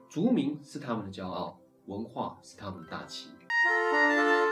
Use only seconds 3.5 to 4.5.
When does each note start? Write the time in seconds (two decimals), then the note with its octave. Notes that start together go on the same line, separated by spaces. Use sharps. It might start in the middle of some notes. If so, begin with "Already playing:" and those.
Already playing: A#5
3.65 F4 A4
3.92 D4 A#5
4.09 A5
4.17 F4 A4
4.26 A5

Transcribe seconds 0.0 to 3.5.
族名是他们的骄傲，文化是他们的大旗，